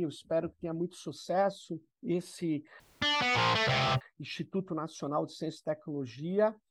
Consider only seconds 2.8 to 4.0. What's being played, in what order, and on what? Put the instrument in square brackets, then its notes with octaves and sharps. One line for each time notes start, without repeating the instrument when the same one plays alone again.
[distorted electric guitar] D4
B3
A#2 F3
A3
C#2 C3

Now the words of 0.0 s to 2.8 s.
Eu espero que tenha muito sucesso esse